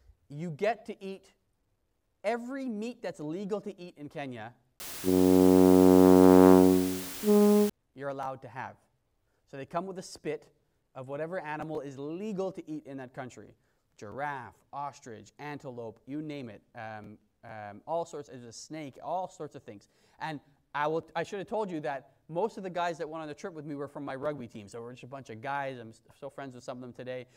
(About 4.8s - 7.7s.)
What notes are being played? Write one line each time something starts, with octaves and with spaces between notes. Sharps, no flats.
F#2
G#3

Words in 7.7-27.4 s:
you're allowed to have. So they come with a spit of whatever animal is legal to eat in that country giraffe, ostrich, antelope, you name it. Um, um, all sorts, there's a snake, all sorts of things. And I, will, I should have told you that most of the guys that went on the trip with me were from my rugby team. So we're just a bunch of guys. I'm still friends with some of them today.